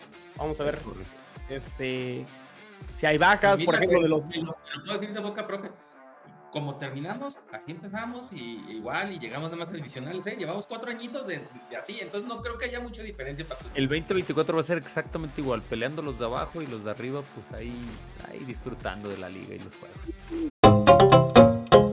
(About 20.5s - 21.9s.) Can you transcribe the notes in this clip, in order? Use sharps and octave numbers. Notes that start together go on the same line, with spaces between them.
G#2 C4 E4
C#4 F4
G3
C4 E4
A#2 A#3 C#4
F3 G#3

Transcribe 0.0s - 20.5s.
Vamos a ver. Este. Si hay bajas, por ejemplo, de los. boca como terminamos, así empezamos y igual y llegamos de más divisionales, ¿eh? Llevamos cuatro añitos de, así, entonces no creo que haya mucha diferencia para El 2024 va a ser exactamente igual, peleando los de abajo y los de arriba, pues ahí, ahí disfrutando de la liga y los juegos.